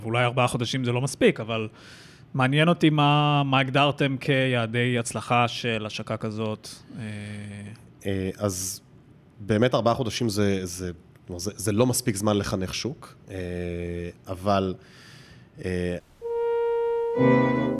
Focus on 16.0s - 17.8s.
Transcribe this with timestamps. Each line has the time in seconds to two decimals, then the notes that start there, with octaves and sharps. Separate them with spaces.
16.24 A#4
17.15 D#2 C3 B4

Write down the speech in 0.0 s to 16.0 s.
אולי ארבעה חודשים זה לא מספיק, אבל מעניין אותי מה, מה הגדרתם כיעדי הצלחה של השקה כזאת. אה, אה, אז באמת ארבעה חודשים זה, זה, זה, זה לא מספיק זמן לחנך שוק, אה, אבל... אה,